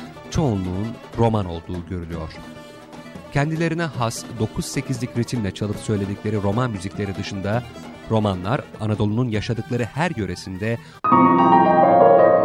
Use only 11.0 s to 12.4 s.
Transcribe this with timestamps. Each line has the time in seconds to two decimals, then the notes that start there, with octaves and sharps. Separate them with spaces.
11.04 D#6
11.12 F3 C4 A#5 C#6
11.25 A#5 C#6
11.38 G5 A#5
11.52 G5 A#5
11.65 D#5 G5
11.77 G5
11.83 C#5 F5
12.00 A#4 C#5
12.18 C5 D#5